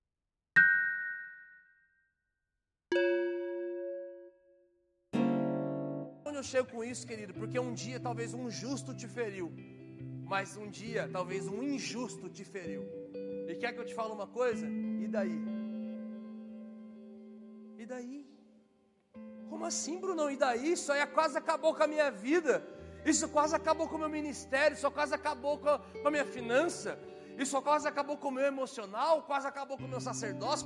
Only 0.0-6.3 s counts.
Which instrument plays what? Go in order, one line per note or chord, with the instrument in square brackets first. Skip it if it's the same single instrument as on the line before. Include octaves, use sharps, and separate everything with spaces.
[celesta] F#6 G6 A#6
[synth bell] F4 C#5
[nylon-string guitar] D3 G3 A#3 C#4 E4 C5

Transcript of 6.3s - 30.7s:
onde eu chego com isso, querido? Porque um dia talvez um justo te feriu, mas um dia talvez um injusto te feriu. E quer que eu te fale uma coisa? E daí? E daí? Como assim, Brunão? E daí? Isso aí quase acabou com a minha vida. Isso quase acabou com o meu ministério. Isso quase acabou com a minha finança. Isso quase acabou com o meu emocional. Quase acabou com o meu sacerdócio.